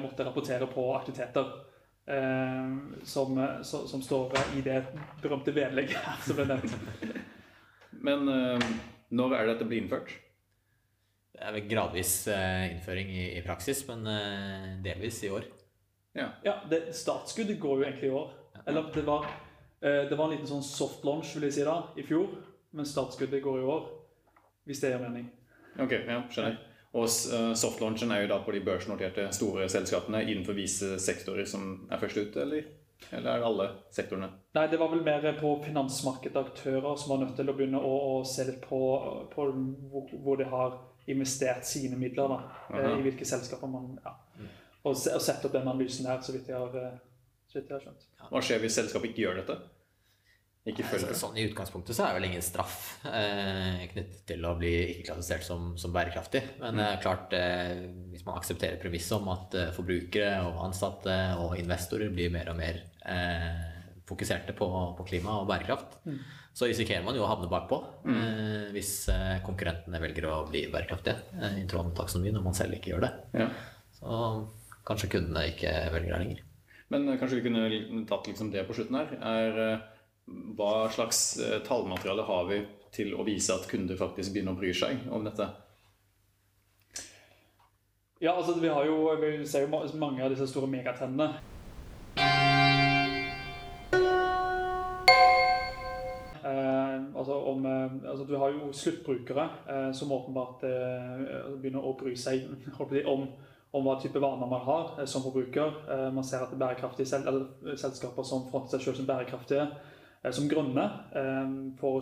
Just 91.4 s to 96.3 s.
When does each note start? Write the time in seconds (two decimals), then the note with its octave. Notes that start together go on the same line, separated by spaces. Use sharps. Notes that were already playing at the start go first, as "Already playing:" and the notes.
92.18 C#3 F4 G4 F5 G5
93.93 F#4
95.08 C5 F#5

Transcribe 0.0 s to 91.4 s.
måtte rapportere på aktiviteter eh, som, eh, som står i det berømte vedlegget her som ble nevnt. Men eh, når er det dette blir innført? Det er vel gradvis eh, innføring i, i praksis, men eh, delvis i år. Ja. Ja, det, startskuddet går jo egentlig i år. Eller det var, eh, det var en liten sånn soft launch vil jeg si da, i fjor, men startskuddet går i år. Hvis det gir mening. Ok, ja, skjønner. Og uh, softlaunchen er jo da på de børsnoterte store selskapene innenfor visse sektorer som er først ute, eller? Eller er det alle sektorene? Nei, det var vel mer på finansmarkedaktører som var nødt til å begynne å, å se litt på, på hvor, hvor de har investert sine midler. da, eh, I hvilke selskaper man ja. Og, se, og sette opp den analysen der, så vidt jeg har, eh, så vidt jeg har skjønt. Hva skjer hvis selskapet ikke gjør dette? Ikke følger det? sånn I utgangspunktet så er det vel ingen straff eh, knyttet til å bli ikke klassifisert som, som bærekraftig. Men det er klart, eh, hvis man aksepterer premisset om at eh, forbrukere og ansatte og investorer blir mer og mer eh, fokuserte på, på klima og bærekraft, så risikerer man jo å havne bakpå eh, hvis eh, konkurrentene velger å bli bærekraftige eh, i tråd med taksonomien når man selv ikke gjør det. Ja. Så kanskje kundene ikke velger det lenger. Men eh, kanskje vi kunne tatt liksom det på slutten her. Er, eh, hva slags tallmateriale har vi til å vise at kunder faktisk begynner å bry seg om dette? Ja, altså vi jo, vi ser jo mange av disse store megatrendene.